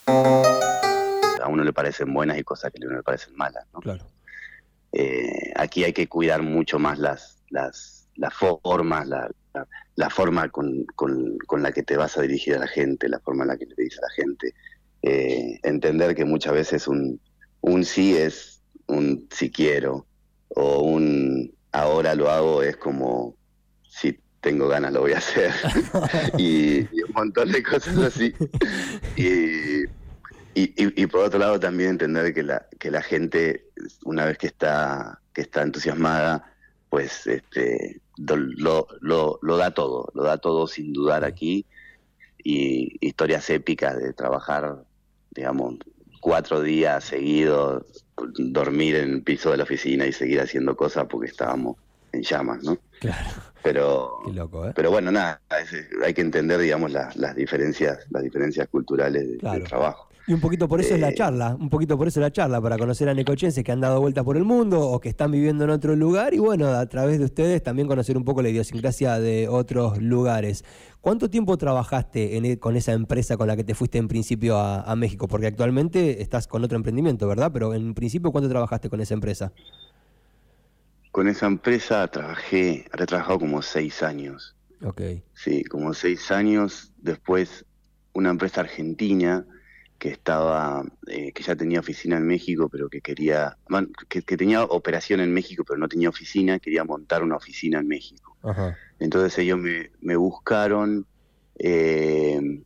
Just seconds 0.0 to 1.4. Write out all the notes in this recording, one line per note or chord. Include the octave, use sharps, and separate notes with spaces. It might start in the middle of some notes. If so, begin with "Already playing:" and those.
C3
C3
D#5
F#5
G4
G#4